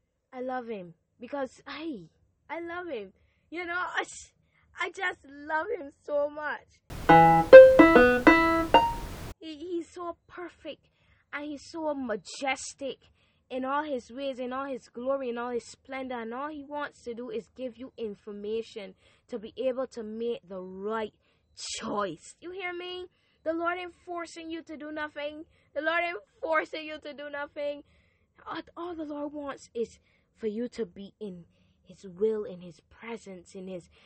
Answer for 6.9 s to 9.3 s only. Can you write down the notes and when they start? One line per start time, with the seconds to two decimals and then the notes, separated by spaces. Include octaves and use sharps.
7.09 E3
7.53 C5
7.79 E4
7.95 B3
8.27 E4
8.74 A#5